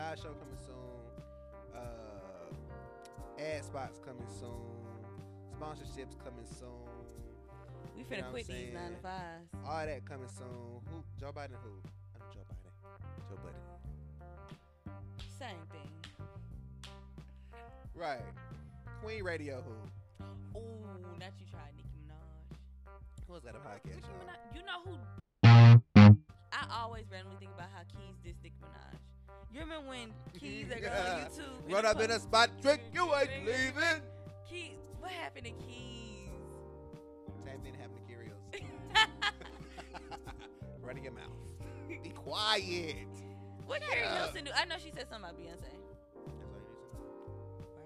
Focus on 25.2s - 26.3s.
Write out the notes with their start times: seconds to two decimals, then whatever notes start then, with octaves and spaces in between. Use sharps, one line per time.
25.45 A#2
25.96 G#2